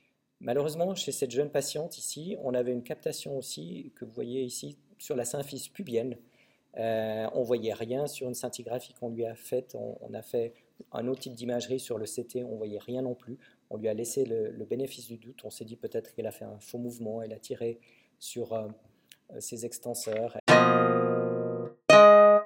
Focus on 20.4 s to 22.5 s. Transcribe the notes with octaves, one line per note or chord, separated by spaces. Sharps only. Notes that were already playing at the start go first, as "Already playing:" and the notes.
B2 F3 A#3 D#5
G#3 D#5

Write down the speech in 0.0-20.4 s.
Malheureusement, chez cette jeune patiente ici, on avait une captation aussi, que vous voyez ici, sur la symphyse pubienne. Euh, on voyait rien sur une scintigraphie qu'on lui a faite. On, a fait un autre type d'imagerie sur le CT, on voyait rien non plus. On lui a laissé le, bénéfice du doute. On s'est dit peut-être qu'elle a fait un faux mouvement, elle a tiré sur euh, ses extenseurs.